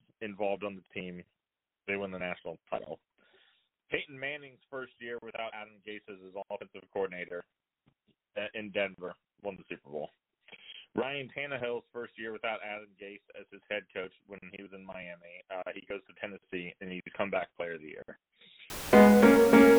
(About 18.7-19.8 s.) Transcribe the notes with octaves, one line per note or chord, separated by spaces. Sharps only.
G#3 B3
A#3 C#4
A#3 C#4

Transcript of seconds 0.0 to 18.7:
involved on the team. They win the national title. Peyton Manning's first year without Adam Gase as his offensive coordinator uh, in Denver won the Super Bowl. Ryan Tannehill's first year without Adam Gase as his head coach when he was in Miami. Uh, he goes to Tennessee and he's comeback player of the year.